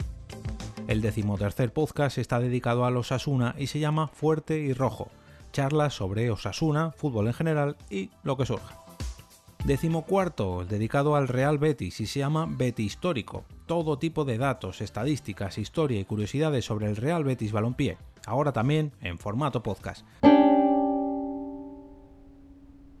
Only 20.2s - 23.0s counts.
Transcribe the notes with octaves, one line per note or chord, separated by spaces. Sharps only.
C#4 D4 G4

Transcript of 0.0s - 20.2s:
El decimotercer podcast está dedicado a los Osasuna y se llama Fuerte y Rojo. Charlas sobre Osasuna, fútbol en general y lo que surja. Decimocuarto, dedicado al Real Betis y se llama Betis Histórico. Todo tipo de datos, estadísticas, historia y curiosidades sobre el Real Betis Balompié ahora también en formato podcast,